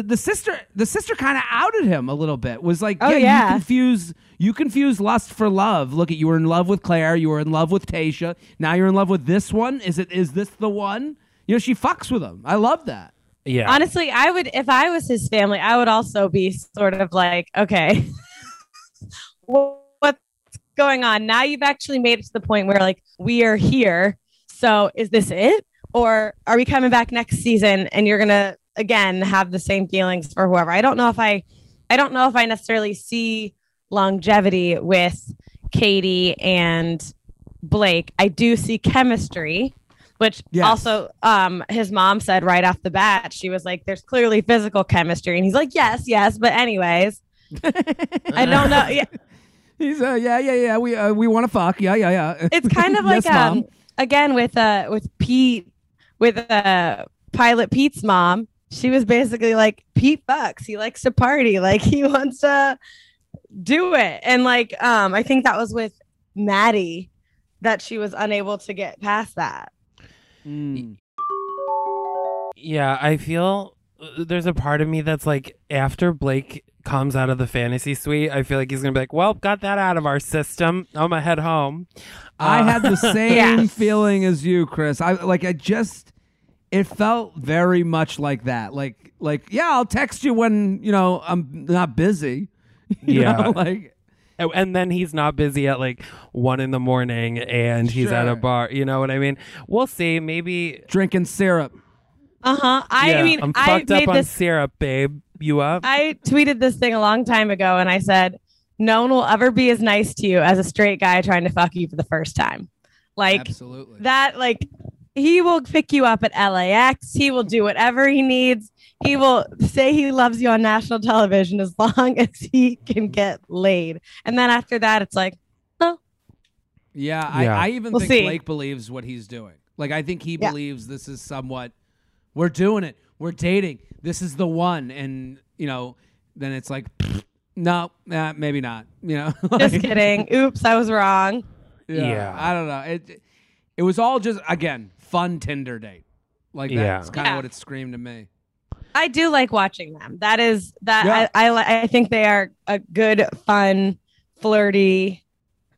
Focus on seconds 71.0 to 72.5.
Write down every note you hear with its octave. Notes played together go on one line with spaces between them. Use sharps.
D6
G4 C#6
C#6
C#5
A5
G4 G5
G5
F#5
C#5
E5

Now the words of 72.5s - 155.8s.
Yeah, I feel uh, there's a part of me that's like after Blake comes out of the fantasy suite, I feel like he's gonna be like, "Well, got that out of our system. I'm gonna head home." I Uh, had the same Yes. feeling as you, Chris. I like I just it felt very much like that. Like like yeah, I'll text you when, you know, I'm not busy. You Yeah. know, like Oh, and then he's not busy at like one in the morning, and he's at a bar. You know what I mean? We'll see. Maybe. drinking syrup. Uh-huh. I yeah, mean I'm I up made on this syrup, babe. You up? I tweeted this thing a long time ago and I said, No one will ever be as nice to you as a straight guy trying to fuck you for the first time. Like Absolutely. that, like he will pick you up at LAX. He will do whatever he needs. He will say he loves you on national television as long as he can get laid. And then after that, it's like, oh, Yeah, I, I even We'll think see. Blake believes what he's doing. Like I think he Yeah. believes this is somewhat we're doing it. We're dating. This is the one and you know, then it's like no, nah, maybe not. You know, just kidding. Oops, I was wrong. Yeah, Yeah. I don't know. It it was all just again fun Tinder date. Like Yeah. that's kind of Yeah. what it screamed to me. I do like watching them. That is that Yeah. I, I I think they are a good, fun, flirty